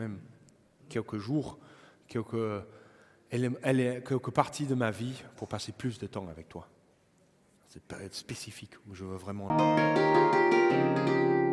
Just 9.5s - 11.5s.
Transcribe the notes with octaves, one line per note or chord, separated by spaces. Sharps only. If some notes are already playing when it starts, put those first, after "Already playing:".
Already playing: D#3 A#3 D#4 A#4
C5 D#5
A#4 C#5
G4 A#4
F4 G#4
G4
G4 A#4
C#3 F3 C4 D#4
G#4
G4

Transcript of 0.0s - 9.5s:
même quelques jours, quelques, quelques parties de ma vie pour passer plus de temps avec toi. Cette période spécifique où je veux vraiment